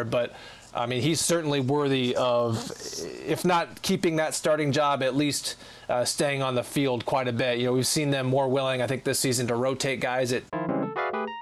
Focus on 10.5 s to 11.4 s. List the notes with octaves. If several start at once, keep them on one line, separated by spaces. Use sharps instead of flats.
D#3 F3 E4 F4
C#3 E3 G3 G#3 C4 C#4
A4
F#4 G#4 B4 D5 E5 F5
A3 G4 G#4 B4
A#5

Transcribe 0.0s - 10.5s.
But I mean, he's certainly worthy of, if not keeping that starting job, at least uh, staying on the field quite a bit. You know, we've seen them more willing, I think, this season to rotate guys at